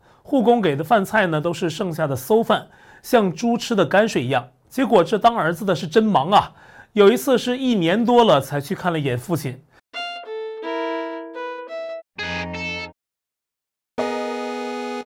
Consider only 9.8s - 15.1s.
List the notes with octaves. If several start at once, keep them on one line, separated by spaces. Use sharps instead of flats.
F5
A4
E4 A#4
B4
E5
F2 D#4 G#4 B4
A4
B3 G#4 A#4 D#5